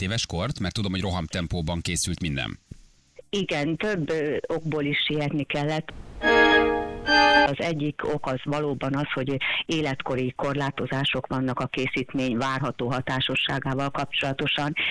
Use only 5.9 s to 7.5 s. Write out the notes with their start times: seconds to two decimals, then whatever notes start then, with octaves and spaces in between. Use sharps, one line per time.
6.23 A#3 D#4 G#4 G#6
7.09 D4 G#4 G6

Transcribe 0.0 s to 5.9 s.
éves kort? Mert tudom, hogy rohamtempóban készült minden. Igen, több okból is sietni kellett.